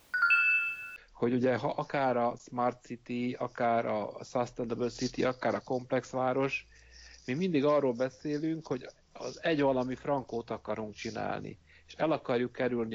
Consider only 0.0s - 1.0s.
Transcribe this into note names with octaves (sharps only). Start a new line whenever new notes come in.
F#6
F6
E7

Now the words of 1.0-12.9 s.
hogy ugye ha akár a Smart City, akár a Sustainable City, akár a komplex város, mi mindig arról beszélünk, hogy az egy valami frankót akarunk csinálni, és el akarjuk kerülni